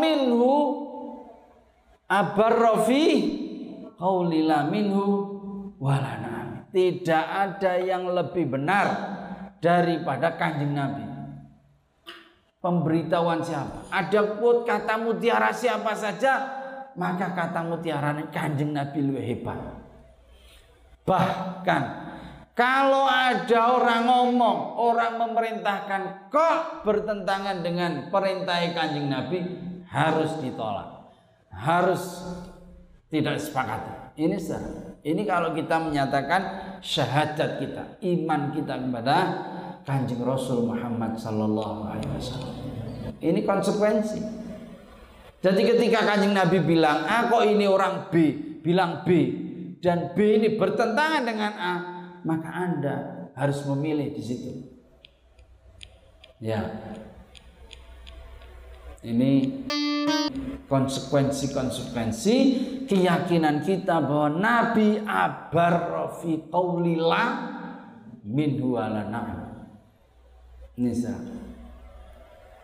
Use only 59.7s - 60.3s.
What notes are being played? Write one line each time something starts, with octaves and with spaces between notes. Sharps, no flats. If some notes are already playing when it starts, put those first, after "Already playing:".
Already playing: D4
D#4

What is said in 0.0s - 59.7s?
minhu abarra fi qaulila minhu walana tidak ada yang lebih benar daripada kanjeng Nabi pemberitahuan siapa ada quote kata mutiara siapa saja maka kata mutiara kanjeng Nabi lebih hebat bahkan kalau ada orang ngomong, orang memerintahkan kok bertentangan dengan perintah kanjeng Nabi harus ditolak. Harus tidak sepakat. Ini sah. Ini kalau kita menyatakan syahadat kita, iman kita kepada kanjeng Rasul Muhammad Sallallahu Alaihi Wasallam. Ini konsekuensi. Jadi ketika kanjeng Nabi bilang A kok ini orang B, bilang B dan B ini bertentangan dengan A, maka Anda harus memilih di situ. Ya. Ini